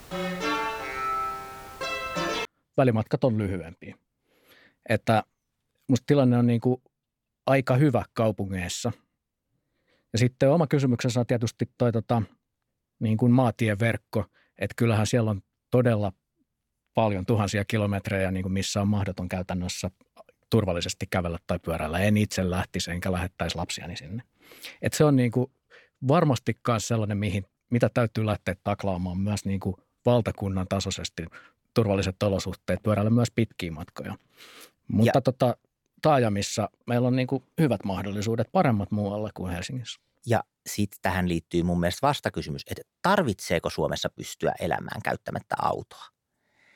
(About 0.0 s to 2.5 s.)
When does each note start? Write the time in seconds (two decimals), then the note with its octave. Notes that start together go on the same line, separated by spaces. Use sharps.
0.11 F3
0.40 A3 D4 A4
0.79 C3
1.81 C5 E5
2.15 F#2 E3 D5
2.29 A#3 A4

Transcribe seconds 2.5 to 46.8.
välimatkat on lyhyempiä. Että musta tilanne on niin kuin aika hyvä kaupungeissa. Ja sitten oma kysymyksensä on tietysti toi tota, niin kuin maatieverkko, että kyllähän siellä on todella paljon tuhansia kilometrejä, niin kuin missä on mahdoton käytännössä turvallisesti kävellä tai pyöräillä. En itse lähtisi enkä lähettäisi lapsiani sinne. Et se on niin kuin varmasti myös sellainen, mihin, mitä täytyy lähteä taklaamaan myös niin kuin valtakunnan tasoisesti turvalliset olosuhteet pyöräillä myös pitkiä matkoja. Mutta ja. tota, taajamissa meillä on niin kuin hyvät mahdollisuudet, paremmat muualla kuin Helsingissä. Ja sitten tähän liittyy mun mielestä vastakysymys, että tarvitseeko Suomessa pystyä elämään käyttämättä autoa?